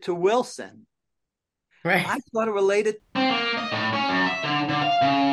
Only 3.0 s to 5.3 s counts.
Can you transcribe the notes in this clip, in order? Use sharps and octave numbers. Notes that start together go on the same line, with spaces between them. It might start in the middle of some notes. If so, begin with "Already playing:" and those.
C4
A#3
D#5
A2
C#4
F#2
E5
D3
D3
F5
C#3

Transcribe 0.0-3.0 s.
to Wilson. Right. I thought it related